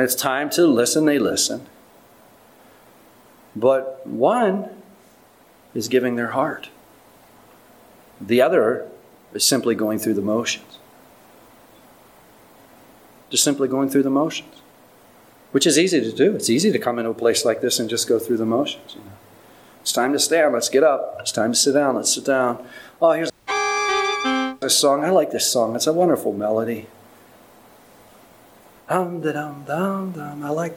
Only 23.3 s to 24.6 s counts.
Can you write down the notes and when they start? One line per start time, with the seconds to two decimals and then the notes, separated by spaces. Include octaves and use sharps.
23.48 G#4 G5 D6
23.88 G4
24.25 C4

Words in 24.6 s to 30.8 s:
a song. I like this song. It's a wonderful melody. Um, dum dum dum dum. I like